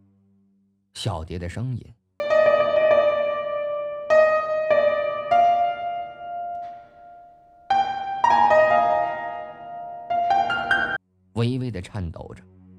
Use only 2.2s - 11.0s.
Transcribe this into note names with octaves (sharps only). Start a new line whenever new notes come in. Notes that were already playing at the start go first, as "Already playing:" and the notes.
Already playing: D5
D#5
D5
D5
D#5
D5
D#5
D5
F5
G5
A#5
G#5
D#5
F5
F5
G5
F6
G6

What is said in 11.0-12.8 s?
微微的颤抖着，